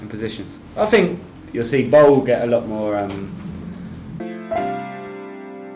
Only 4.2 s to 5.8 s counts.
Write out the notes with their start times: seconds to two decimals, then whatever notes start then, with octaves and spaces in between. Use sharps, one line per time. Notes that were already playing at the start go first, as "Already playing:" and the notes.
Already playing: F3 A3 E4
4.51 E5
4.56 C3 G3 D4 F4 F5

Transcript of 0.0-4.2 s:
In positions. I think you'll see Bou get a lot more, um,